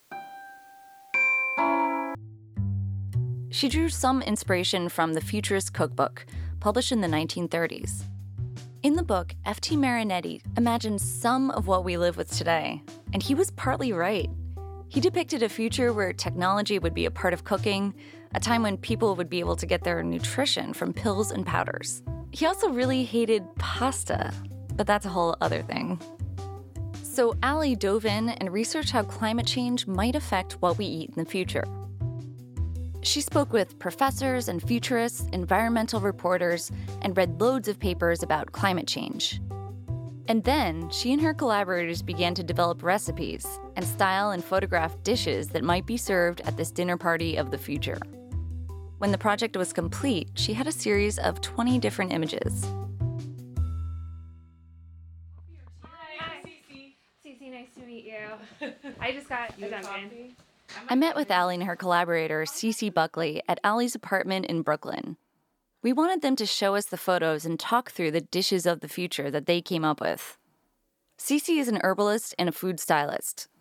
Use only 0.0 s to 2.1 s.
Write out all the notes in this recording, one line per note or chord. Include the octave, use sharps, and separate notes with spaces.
G5
C5 D7
C#4 E4 A#5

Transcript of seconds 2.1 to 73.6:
She drew some inspiration from the Futurist Cookbook, published in the 1930s. In the book, F.T. Marinetti imagined some of what we live with today, and he was partly right. He depicted a future where technology would be a part of cooking, a time when people would be able to get their nutrition from pills and powders. He also really hated pasta, but that's a whole other thing. So, Allie dove in and researched how climate change might affect what we eat in the future. She spoke with professors and futurists, environmental reporters, and read loads of papers about climate change. And then she and her collaborators began to develop recipes and style and photograph dishes that might be served at this dinner party of the future. When the project was complete, she had a series of 20 different images. Hi, Cece. Cece, nice to meet you. I just got a Dunkin'. I met with Allie and her collaborator, Cece Buckley, at Allie's apartment in Brooklyn. We wanted them to show us the photos and talk through the dishes of the future that they came up with. Cece is an herbalist and a food stylist.